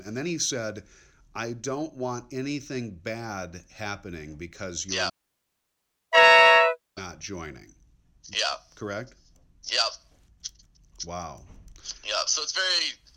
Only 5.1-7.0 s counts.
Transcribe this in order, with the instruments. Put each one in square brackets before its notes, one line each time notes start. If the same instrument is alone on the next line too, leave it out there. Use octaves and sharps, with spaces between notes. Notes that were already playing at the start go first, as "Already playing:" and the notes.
[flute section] B4 E5 [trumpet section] C#5 A#5